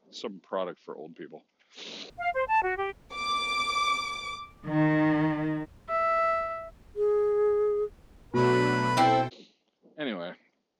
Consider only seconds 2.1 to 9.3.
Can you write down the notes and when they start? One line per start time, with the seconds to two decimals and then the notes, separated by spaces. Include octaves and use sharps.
2.19 F5
2.34 C5
2.49 A5
2.62 F#4
2.78 G4
3.15 D6
4.66 D#3
5.89 E5
6.96 G#4
8.34 B2 F#3 A3 D4 B4
8.97 C4 E4 A4 C5 G5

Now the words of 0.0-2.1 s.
Some product for old people.